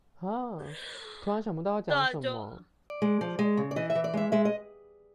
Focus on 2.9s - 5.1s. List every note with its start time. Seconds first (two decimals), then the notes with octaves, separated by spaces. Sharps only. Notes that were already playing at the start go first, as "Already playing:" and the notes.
Already playing: D5
3.02 G#3
3.21 F3
3.39 G#3
3.57 C#3
3.71 D5
3.76 E3 D#5
3.90 E5
3.95 E3
4.04 D5
4.14 G#3 E5
4.32 G#3 E5
4.45 D#5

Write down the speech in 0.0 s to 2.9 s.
啊？突然想不到要讲什么，